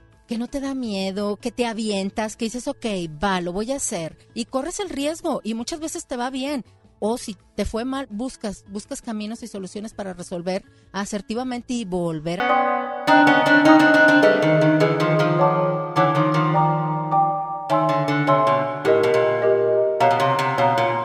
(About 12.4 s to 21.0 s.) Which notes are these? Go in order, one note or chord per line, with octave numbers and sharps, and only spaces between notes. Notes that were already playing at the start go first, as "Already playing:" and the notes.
Already playing: B3 C#4
D5 G5 C6 D#6 F#6
C4 D4 D#5 G5 A#5 D#6
B3 C#4
C4 D4
C#4 D#4 D#5 G5 A#5 D#6
C4 D4
C4 D4
C4 D4
G3 A3 G#4 B4 D#5
D#3
D#3
D3 E3 G#4 B4 D#5
D#3 F3
D#3 F3
C#5 F#5 A5 D6
D3 E3 C#5 F#5 A5 D6
D#3 F3
D#3 F3
D5 G5 A#5 D6
D5 G5 A#5 D6
D#3 C#5 E5 G#5 C6 E6
D3
D3
C3 C#5 E5 G#5 C6 E6
B2
A2 G4 A#4 D#5
B2
A#2
G4 A#4 D#5
B2 C#5 F5 A#5
B2
C3
C3
B2 C#5 F5 A#5
A#2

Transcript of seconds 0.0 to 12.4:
que no te da miedo, que te avientas, que dices, ok, va, lo voy a hacer, y corres el riesgo, y muchas veces te va bien, o si te fue mal, buscas, buscas caminos y soluciones para resolver asertivamente y volver